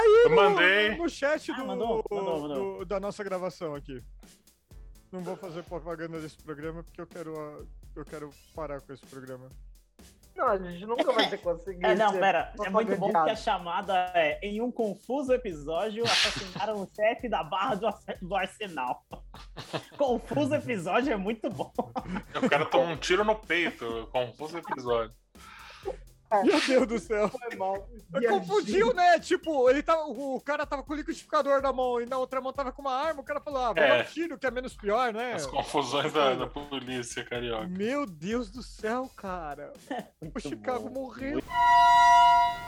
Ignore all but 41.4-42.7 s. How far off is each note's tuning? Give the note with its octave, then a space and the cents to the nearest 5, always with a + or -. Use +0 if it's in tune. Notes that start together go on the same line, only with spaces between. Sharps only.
F5 +0 B5 -30